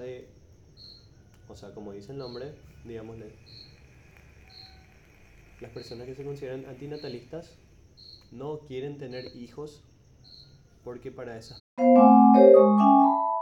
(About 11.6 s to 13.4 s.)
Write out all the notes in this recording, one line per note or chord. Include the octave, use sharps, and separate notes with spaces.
B3 C5 F5
A3 C4 F#5 G#5 D6
G4 A#4 C5 C#5 D#5
G#3 C#6 D#6
C#4 E5 G5 G#5 C#6 D6
E5 A5 B5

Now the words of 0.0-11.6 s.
de, o sea, como dice el nombre, digámosle, las personas que se consideran antinatalistas no quieren tener hijos porque para esas